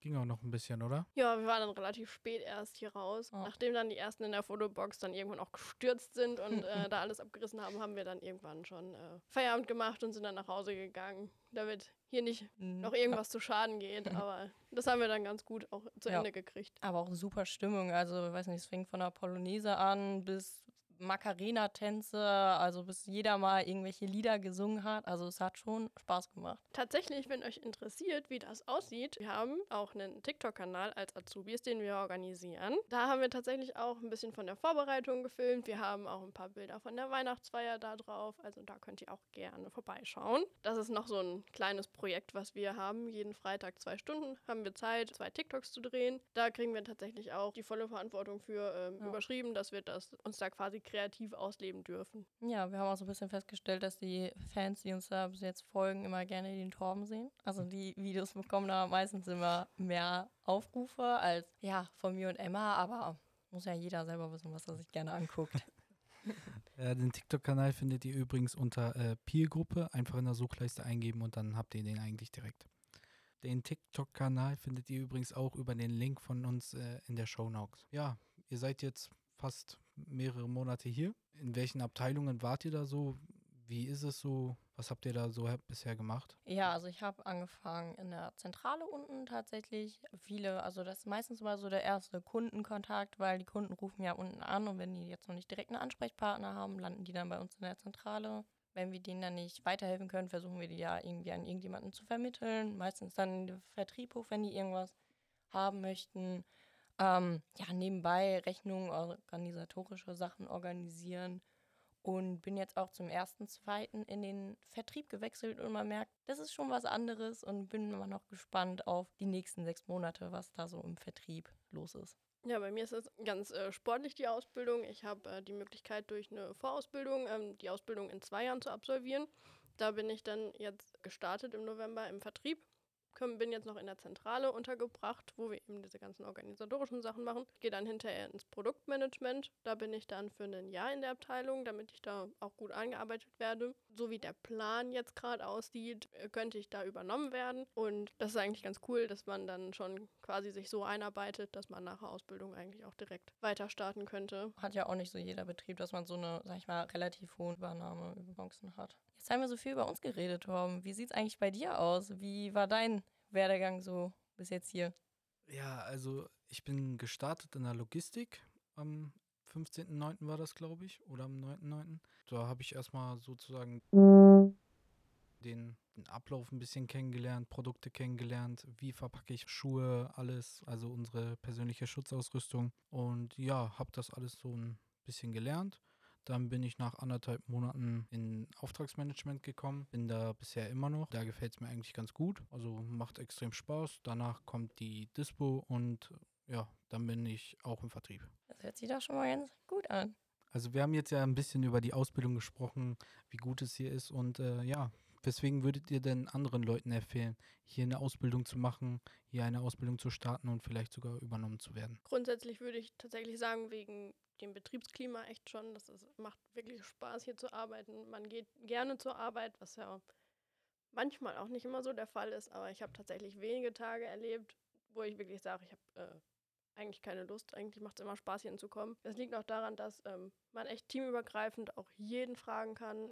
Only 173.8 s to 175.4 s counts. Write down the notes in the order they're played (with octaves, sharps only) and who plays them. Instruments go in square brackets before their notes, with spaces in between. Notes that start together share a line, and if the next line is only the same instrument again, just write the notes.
[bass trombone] G3